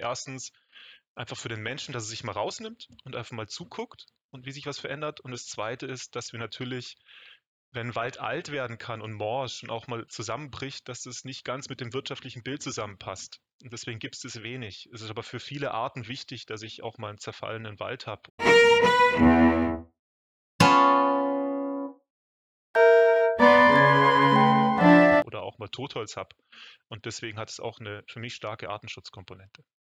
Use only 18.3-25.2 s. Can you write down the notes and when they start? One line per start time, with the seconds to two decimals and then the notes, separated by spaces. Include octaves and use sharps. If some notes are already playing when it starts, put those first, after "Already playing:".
18.44 A#4
18.83 B4
19.18 E2
20.60 B3 C#4 F4 C#5 A5
22.75 A#4 E5 G6
23.40 B3 B4 D5 A#5 C6
23.73 C#3 D6 G#6
24.32 A3 G5
24.78 F3 D4 D5 E5 F#5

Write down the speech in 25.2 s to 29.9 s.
oder auch mal Totholz habe. Und deswegen hat es auch eine für mich starke Artenschutzkomponente.